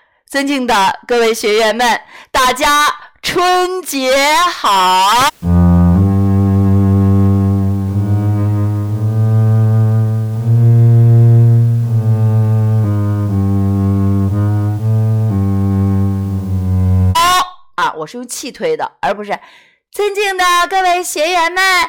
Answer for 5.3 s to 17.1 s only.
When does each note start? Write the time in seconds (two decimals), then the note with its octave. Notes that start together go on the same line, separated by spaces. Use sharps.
5.45 F2
5.95 G2
7.91 G#2
8.89 A2
10.38 A#2
11.85 A2
12.83 G#2
13.33 G2
14.32 G#2
14.81 A2
15.30 G2
16.28 F#2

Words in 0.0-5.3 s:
尊敬的各位学员们，大家春节好